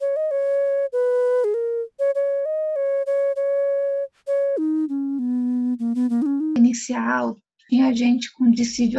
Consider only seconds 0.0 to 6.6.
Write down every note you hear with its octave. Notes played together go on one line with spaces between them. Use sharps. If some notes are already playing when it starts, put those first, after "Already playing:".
C#5
D#5
C#5
B4
G#4
A#4
C#5
C#5
D#5
C#5
C#5
C#5
C#5
D#4
C#4
B3
A#3
B3
A#3
D#4
C#4
D#4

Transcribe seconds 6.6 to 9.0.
inicial, tinha gente com dissídio